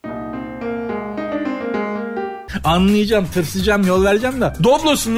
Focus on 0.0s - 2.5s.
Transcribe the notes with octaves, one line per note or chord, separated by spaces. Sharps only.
C2 A#2 D#4
C4
A#3
G#3
D#4
D4
C4
A#3
G#3
A#3
G4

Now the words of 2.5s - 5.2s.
anlayacağım tırsacağım yol vereceğim da doblosun